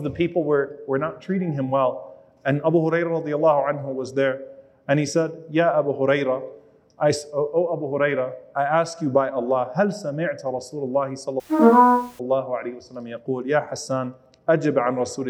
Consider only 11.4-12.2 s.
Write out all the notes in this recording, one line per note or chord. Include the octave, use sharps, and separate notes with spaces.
D#4
A#3
B3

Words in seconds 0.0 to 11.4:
the people were, were not treating him well. And Abu Hurairah radiallahu anhu was there. And he said, Ya Abu Hurairah, I, oh Abu Hurairah, I ask you by Allah, هل سمعت رسول الله صلى